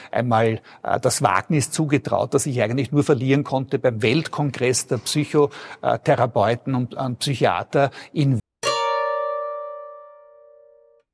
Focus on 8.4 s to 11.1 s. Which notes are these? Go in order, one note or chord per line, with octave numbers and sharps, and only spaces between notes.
A#4 C#5 D5